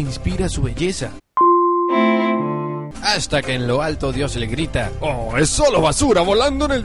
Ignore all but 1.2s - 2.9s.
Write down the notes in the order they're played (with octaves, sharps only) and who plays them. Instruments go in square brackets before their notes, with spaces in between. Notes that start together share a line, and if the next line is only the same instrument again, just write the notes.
[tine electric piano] F4 C6
[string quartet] A3 C4 E4
D3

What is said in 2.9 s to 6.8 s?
Hasta que en lo alto Dios le grita, ¡Oh, es solo basura volando en el